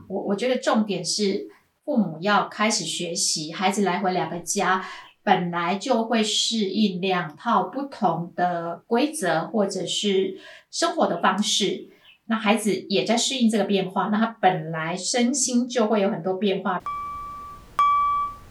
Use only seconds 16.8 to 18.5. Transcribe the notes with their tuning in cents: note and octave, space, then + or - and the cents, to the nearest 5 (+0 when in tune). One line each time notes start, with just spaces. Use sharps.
D6 -25
D6 -30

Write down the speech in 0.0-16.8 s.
我我觉得重点是父母要开始学习，孩子来回两个家。本来就会适应两套不同的规则或者是生活的方式，那孩子也在适应这个变化，那他本来身心就会有很多变化。